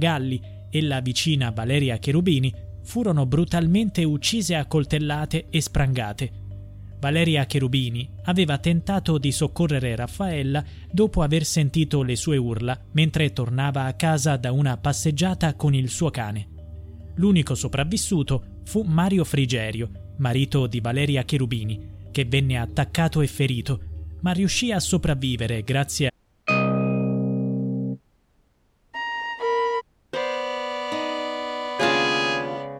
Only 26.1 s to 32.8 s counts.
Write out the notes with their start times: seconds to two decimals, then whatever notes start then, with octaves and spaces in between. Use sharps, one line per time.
26.48 C2 D#5
28.94 A#5
29.40 A#4 B5
30.13 B3 C5 D5
30.92 D#4
31.80 D#2 C#3 G#3 D4 F4 G#4 A5